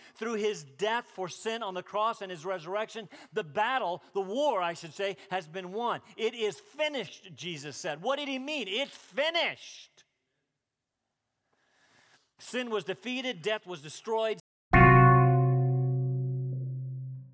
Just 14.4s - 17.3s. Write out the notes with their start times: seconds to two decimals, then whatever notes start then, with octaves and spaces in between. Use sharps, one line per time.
14.73 C3 F#3 F4 F#4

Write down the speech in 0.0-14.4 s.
through his death for sin on the cross and his resurrection. The battle, the war, I should say, has been won. It is finished, Jesus said. What did he mean? It's finished. Sin was defeated, death was destroyed,